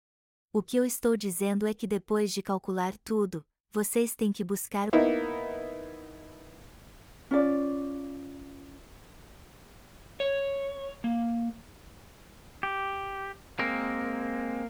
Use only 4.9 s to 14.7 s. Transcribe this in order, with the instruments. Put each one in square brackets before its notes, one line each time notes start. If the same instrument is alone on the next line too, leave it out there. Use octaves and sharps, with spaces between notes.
[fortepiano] A#3 B3 D#4 E4
[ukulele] C#4 F4 D5
[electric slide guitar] C#5
A#3
[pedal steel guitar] G4
[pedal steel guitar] G#3 C4 A#4 [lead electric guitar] A#3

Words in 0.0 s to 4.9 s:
O que eu estou dizendo é que depois de calcular tudo, vocês têm que buscar